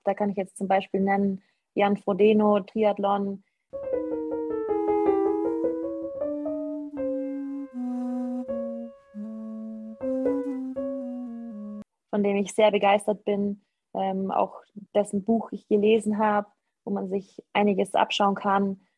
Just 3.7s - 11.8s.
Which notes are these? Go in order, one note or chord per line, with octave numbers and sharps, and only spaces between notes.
C#5
C5
D#4 B4
A#4
A#4
A4
E4 G#4
G#4
G4
G#4
A#4
B4
C#5
C#5
C#5
D4 D5
D#5
D4
C#4 C5
B3
A#3 C#5
G#3
A3
C4 C5
C#4 B4
C#4
C4
C4 C#5
B3
A#3
G#3